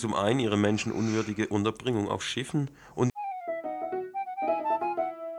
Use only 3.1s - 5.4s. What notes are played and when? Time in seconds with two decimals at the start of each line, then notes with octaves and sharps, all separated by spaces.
3.16 G#5
3.24 G5
3.31 F#5
3.40 F5
3.47 E4 E5
3.64 D#4 F#5
3.81 E4
3.92 F#4
4.14 G5
4.26 F#5
4.36 G5
4.42 D#4
4.47 E4 G#5
4.59 D#4 A5
4.70 E4
4.81 F4 G#5
4.97 E4 F#5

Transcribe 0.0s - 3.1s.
zum einen ihre menschenunwürdige Unterbringung auf Schiffen und